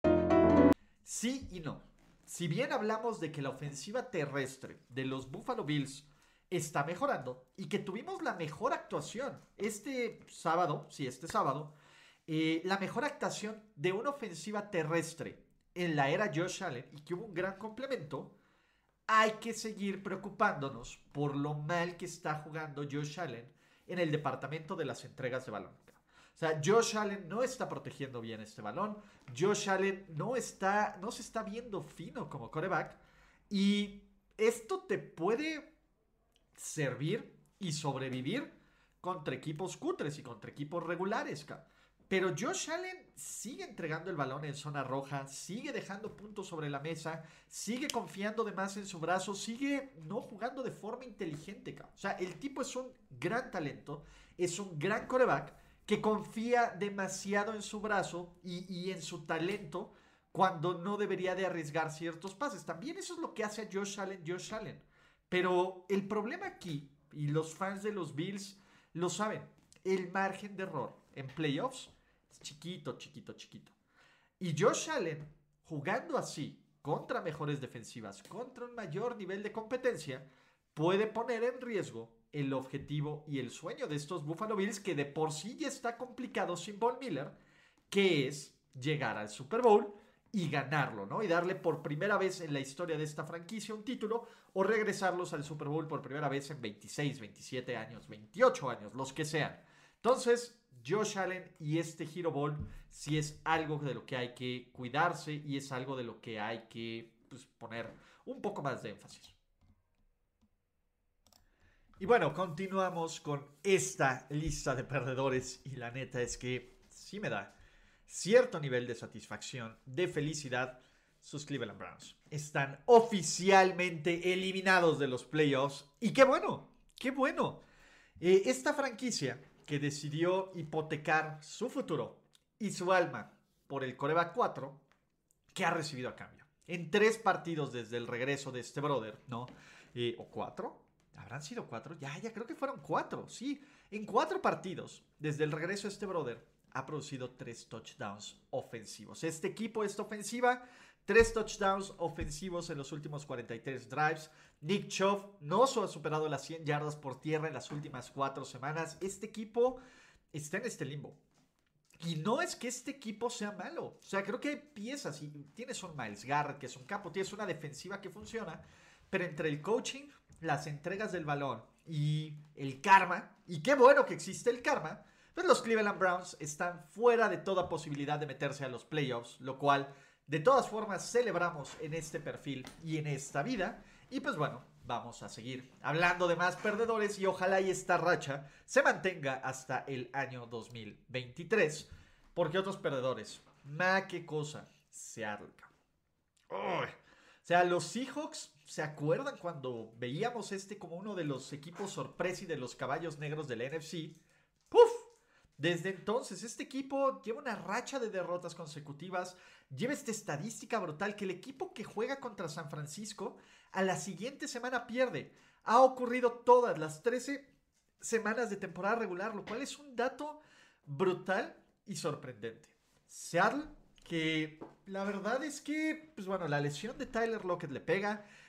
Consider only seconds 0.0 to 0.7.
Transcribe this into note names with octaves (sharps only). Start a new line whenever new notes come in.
F1 D#4 F4
E4 F#4
F1
D4
B3 C#4